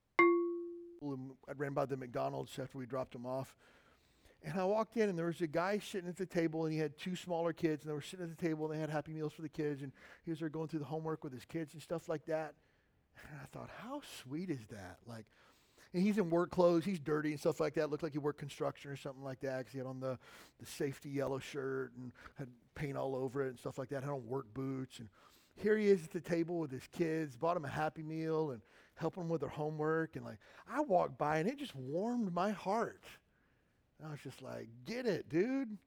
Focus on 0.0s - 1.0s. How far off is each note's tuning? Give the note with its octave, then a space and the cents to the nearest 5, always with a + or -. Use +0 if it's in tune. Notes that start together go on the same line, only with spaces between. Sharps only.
F4 -25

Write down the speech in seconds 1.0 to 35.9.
and I ran by the McDonald's after we dropped them off. And I walked in, and there was a guy sitting at the table, and he had two smaller kids, and they were sitting at the table, and they had Happy Meals for the kids, and he was there going through the homework with his kids and stuff like that. And I thought, how sweet is that? Like, and he's in work clothes. He's dirty and stuff like that. Looked like he worked construction or something like that because he had on the, the safety yellow shirt and had paint all over it and stuff like that. Had on work boots. And here he is at the table with his kids. Bought him a Happy Meal and helping them with their homework. And like I walked by and it just warmed my heart. And I was just like, get it, dude.